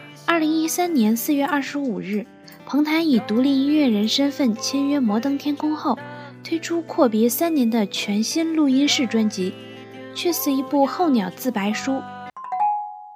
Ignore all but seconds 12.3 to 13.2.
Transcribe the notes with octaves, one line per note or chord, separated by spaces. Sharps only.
C6
B5
F#5
G#5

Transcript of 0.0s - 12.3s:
二零一三年四月二十五日，彭坦以独立音乐人身份签约摩登天空后，推出阔别三年的全新录音室专辑，却似一部候鸟自白书，